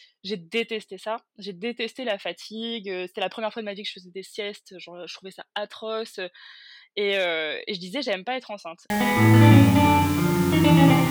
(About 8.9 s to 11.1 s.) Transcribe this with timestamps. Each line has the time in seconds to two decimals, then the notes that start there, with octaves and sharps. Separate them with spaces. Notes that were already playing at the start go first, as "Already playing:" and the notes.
Already playing: G#3
9.00 B3
9.17 A2
9.34 B3
9.41 D4
9.51 F#2 C#4
9.68 F#2
9.76 D4
9.84 D3
10.01 D3
10.18 F3
10.35 F#2
10.52 E3 D#4
10.64 D4
10.69 E2
10.77 C#4
10.85 C3 C4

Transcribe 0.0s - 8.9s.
j'ai détesté ça. J'ai détesté la fatigue. C'était la première fois m'a dit que je faisais des siestes, genre, je trouvais ça atroce. Et, euh, et je disais, j'aime pas être enceinte.